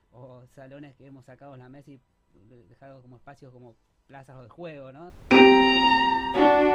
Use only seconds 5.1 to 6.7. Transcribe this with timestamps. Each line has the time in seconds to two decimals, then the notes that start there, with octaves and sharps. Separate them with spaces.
5.31 C4 G4 A#5 D7
6.34 D4 F#4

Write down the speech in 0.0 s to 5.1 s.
o salones que hemos sacado en la mesa y dejado como espacios como plazas de juego, ¿no?